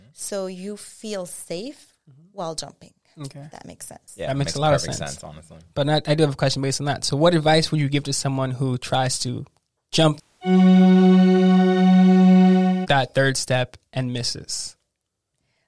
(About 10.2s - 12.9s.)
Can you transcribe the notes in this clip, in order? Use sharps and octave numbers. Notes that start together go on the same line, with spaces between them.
F#3 F#4 F#5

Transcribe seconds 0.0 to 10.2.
so you feel safe while jumping. Okay. That makes sense. Yeah, That it makes a lot of perfect sense. honestly. But I, I do have a question based on that. So, what advice would you give to someone who tries to jump